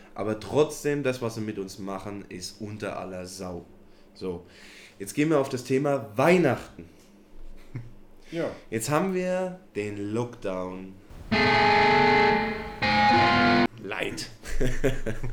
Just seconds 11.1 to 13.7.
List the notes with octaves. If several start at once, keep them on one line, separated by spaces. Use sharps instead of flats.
A3 G#4
C5 G#5
B3 F4